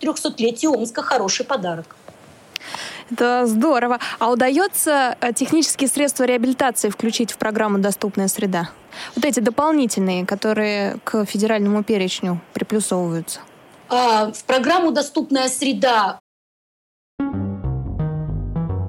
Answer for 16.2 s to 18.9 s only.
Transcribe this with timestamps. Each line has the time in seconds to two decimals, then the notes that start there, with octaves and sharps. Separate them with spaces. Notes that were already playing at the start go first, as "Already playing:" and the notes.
17.20 C#4
17.33 G2
17.64 C2
17.86 F#1
17.99 D#3
18.28 G1
18.56 E3
18.69 F#2